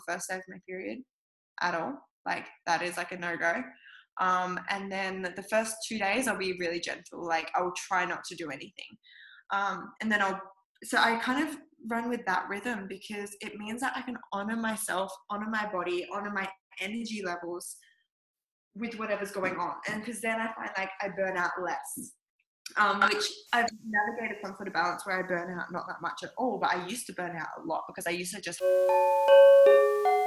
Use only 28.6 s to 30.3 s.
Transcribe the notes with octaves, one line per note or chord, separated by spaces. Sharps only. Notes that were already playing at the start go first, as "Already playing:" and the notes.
Already playing: F#4 C#5
A5
C#5
G#4
F#5